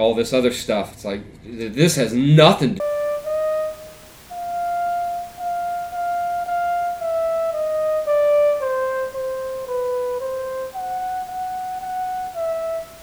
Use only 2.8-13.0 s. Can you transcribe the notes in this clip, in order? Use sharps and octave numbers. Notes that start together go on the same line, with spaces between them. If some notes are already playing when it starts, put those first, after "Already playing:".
Already playing: D5
D#5
F5
F5
F5
F5
E5
D#5
D5
C5
C5
B4
C5
F#5
F#5
F#5
E5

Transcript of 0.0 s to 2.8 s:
all this other stuff. It's like this has nothing to